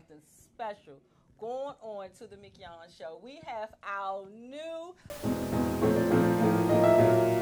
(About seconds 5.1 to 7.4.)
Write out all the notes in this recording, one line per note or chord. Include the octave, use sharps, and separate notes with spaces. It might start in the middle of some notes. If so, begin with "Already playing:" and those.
Already playing: D5
E2 B2 G#3 C4
E2 B2 G#3 C4
A#2 F3 A3 C4 C#5
D5
A#2 F3 A3 C4
A2 F3 A#3
A2 F3 A#3 D#5
E5
A#2 F#3 A#3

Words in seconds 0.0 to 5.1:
something special going on to the Mickey Mignon Show. We have our new